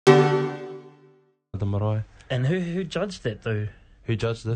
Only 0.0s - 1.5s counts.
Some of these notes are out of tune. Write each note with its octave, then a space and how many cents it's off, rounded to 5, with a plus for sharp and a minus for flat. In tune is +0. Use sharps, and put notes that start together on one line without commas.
D3 +0 B3 +0 G4 -35